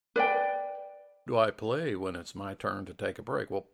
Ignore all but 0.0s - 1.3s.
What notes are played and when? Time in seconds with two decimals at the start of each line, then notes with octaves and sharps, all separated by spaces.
0.16 B4 D5 G5